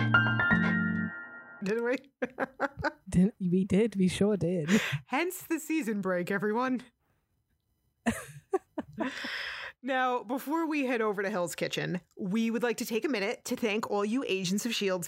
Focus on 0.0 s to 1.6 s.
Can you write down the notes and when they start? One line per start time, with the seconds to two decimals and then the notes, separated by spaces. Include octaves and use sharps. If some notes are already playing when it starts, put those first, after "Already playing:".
Already playing: A#2 A3 D4 G6
0.14 F6
0.27 G6
0.40 A6
0.51 G2 F3 A3 A#6